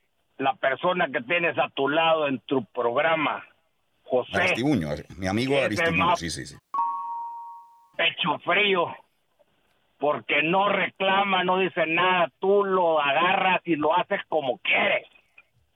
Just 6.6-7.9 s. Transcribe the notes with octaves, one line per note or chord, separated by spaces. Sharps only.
A#5 C#6